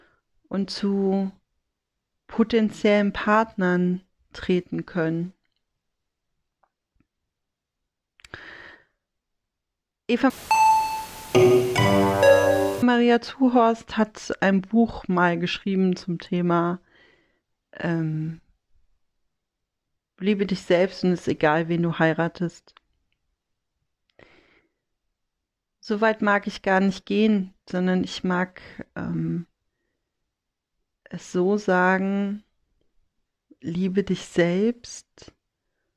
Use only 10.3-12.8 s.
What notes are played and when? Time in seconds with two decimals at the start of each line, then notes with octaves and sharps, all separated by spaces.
10.51 A5
11.35 B2
11.76 G2 F#5 B5
12.23 C#5